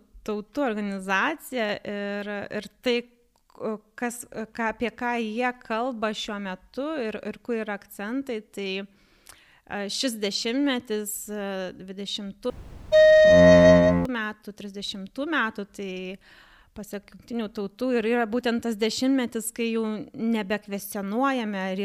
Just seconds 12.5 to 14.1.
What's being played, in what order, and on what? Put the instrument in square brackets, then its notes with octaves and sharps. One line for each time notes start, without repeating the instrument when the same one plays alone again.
[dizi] D#5
[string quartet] F2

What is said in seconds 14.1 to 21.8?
e, metų, 30 metų, tai pasak jungtinių tautų ir yra būtent tas dešimtmetis, kai jau nebekvestionuojame, ar